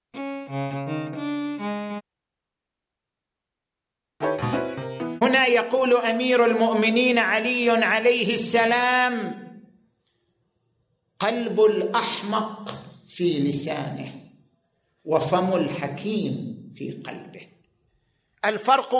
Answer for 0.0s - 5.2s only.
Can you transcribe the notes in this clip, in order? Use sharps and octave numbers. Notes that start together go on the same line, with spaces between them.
C#4
C#3
D#3
D4
G#3
D#3 E4 G4 A4 B4 C#5
D#2 G#2 B2
C4 C#4 E4 F#4 B4 C#5
C3 A#4
E3 B3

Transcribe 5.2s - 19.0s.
هنا يقول أمير المؤمنين علي عليه السلام قلب الأحمق في لسانه وفم الحكيم في قلبه. الفرق